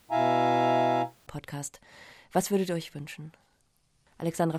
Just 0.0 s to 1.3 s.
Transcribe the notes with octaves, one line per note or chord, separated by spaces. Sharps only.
B2 E4 E5 F5 G#5 A#5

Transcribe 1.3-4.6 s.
Podcast. Was würdet ihr euch wünschen? Alexandra